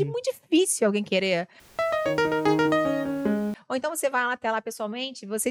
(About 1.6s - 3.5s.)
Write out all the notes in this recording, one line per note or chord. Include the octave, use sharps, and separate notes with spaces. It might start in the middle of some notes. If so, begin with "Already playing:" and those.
E5
D#5
D#3 C#5
A#4
D#4
A#4
D#3 G#4
A#4
D#3
D#5
C#4
C#4
G#3